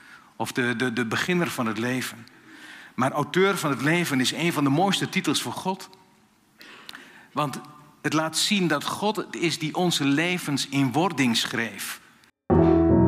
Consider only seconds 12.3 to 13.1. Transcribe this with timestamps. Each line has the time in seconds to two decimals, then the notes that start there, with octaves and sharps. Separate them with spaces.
12.50 E2 F#4
12.59 E4
12.68 F#4
12.89 B2 F#3